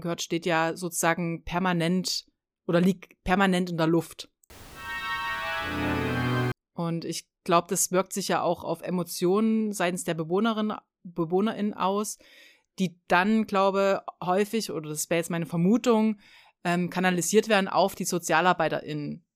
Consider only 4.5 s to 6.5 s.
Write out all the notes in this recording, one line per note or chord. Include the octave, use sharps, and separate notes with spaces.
A#5 C#6 E6 G6 A#6
E5 G#5 D6 F#6 G#6
F2 B2 G#3 D4 A4 D#6
F#2 B2 G5 C6 G6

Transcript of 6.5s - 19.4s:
Und ich glaube, das wirkt sich ja auch auf Emotionen seitens der Bewohnerin, BewohnerInnen aus, die dann, glaube häufig, oder das wäre jetzt meine Vermutung, ähm, kanalisiert werden auf die SozialarbeiterInnen.